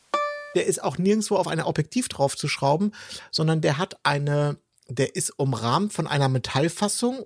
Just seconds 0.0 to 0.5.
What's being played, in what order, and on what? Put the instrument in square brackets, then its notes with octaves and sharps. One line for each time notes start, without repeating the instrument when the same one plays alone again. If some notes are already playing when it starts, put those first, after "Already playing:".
[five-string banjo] D5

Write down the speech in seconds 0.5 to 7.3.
der ist auch nirgendwo auf ein Objektiv draufzuschrauben, sondern der hat eine, der ist umrahmt von einer Metallfassung